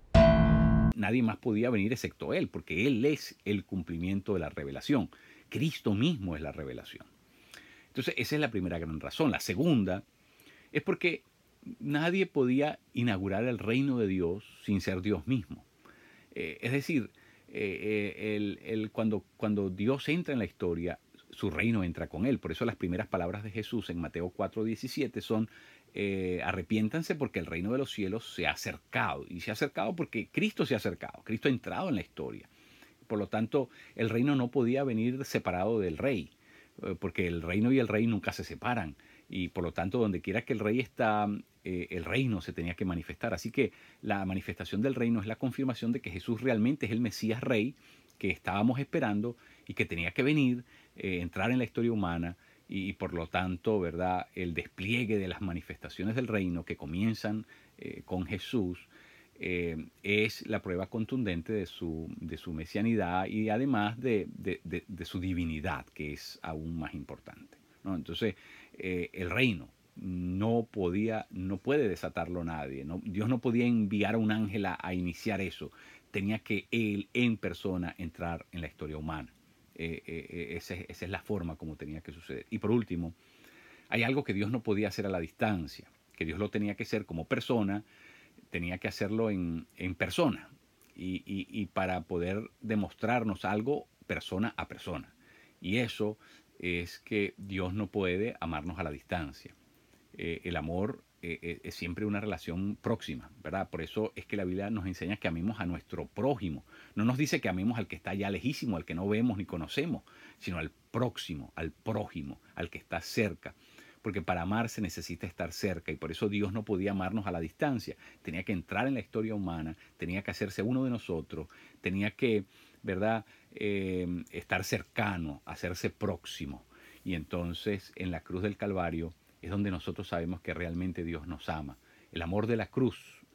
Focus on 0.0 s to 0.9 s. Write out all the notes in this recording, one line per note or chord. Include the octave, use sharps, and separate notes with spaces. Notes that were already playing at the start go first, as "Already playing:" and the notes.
D#1 A1 F2 E5 B5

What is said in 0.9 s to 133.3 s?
nadie más podía venir excepto Él, porque Él es el cumplimiento de la revelación. Cristo mismo es la revelación. Entonces esa es la primera gran razón. La segunda es porque nadie podía inaugurar el reino de Dios sin ser Dios mismo. Eh, es decir, eh, eh, el, cuando, cuando Dios entra en la historia, su reino entra con él. Por eso las primeras palabras de Jesús en Mateo 4:17 son, eh, arrepiéntanse porque el reino de los cielos se ha acercado. Y se ha acercado porque Cristo se ha acercado, Cristo ha entrado en la historia. Por lo tanto, el reino no podía venir separado del rey, porque el reino y el rey nunca se separan. Y por lo tanto, donde quiera que el rey está, eh, el reino se tenía que manifestar. Así que la manifestación del reino es la confirmación de que Jesús realmente es el Mesías Rey que estábamos esperando y que tenía que venir, eh, entrar en la historia humana y, por lo tanto, ¿verdad? El despliegue de las manifestaciones del reino que comienzan eh, con Jesús es la prueba contundente de su, de su mesianidad y además de, su divinidad, que es aún más importante. ¿no? Entonces, el reino, no podía, no puede desatarlo nadie. Dios no podía enviar a un ángel a, iniciar eso. Tenía que él en persona entrar en la historia humana. Eh, eh, eh, esa, es la forma como tenía que suceder. Y por último, hay algo que Dios no podía hacer a la distancia, que Dios lo tenía que hacer como persona, tenía que hacerlo en, persona. y para poder demostrarnos algo persona a persona. Y eso es que Dios no puede amarnos a la distancia. Eh, el amor eh, es siempre una relación próxima, ¿verdad? Por eso es que la Biblia nos enseña que amemos a nuestro prójimo. No nos dice que amemos al que está allá lejísimo, al que no vemos ni conocemos, sino al próximo, al prójimo, al que está cerca. Porque para amar se necesita estar cerca y por eso Dios no podía amarnos a la distancia. Tenía que entrar en la historia humana, tenía que hacerse uno de nosotros, tenía que, ¿verdad?, eh, estar cercano, hacerse próximo. Y entonces en la cruz del Calvario es donde nosotros sabemos que realmente Dios nos ama. El amor de la cruz,